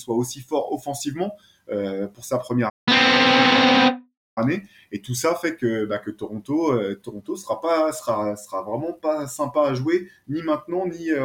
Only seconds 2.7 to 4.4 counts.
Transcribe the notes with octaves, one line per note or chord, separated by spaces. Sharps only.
B3 C4